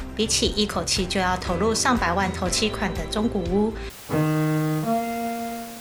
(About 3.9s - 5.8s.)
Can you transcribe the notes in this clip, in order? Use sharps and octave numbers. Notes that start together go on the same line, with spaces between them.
D#3
A#3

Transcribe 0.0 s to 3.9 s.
比起一口气就要投入上百万头期款的中古屋，